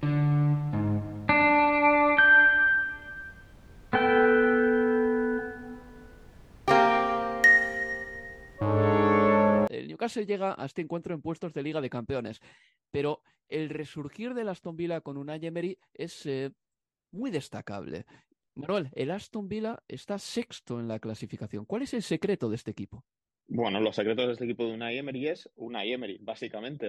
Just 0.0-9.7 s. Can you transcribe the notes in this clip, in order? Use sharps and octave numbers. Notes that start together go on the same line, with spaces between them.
D3
G#2
D4
G6
B3 A4 G5
A#3 C4 G4
A#6
G#2 D4 A4 C#5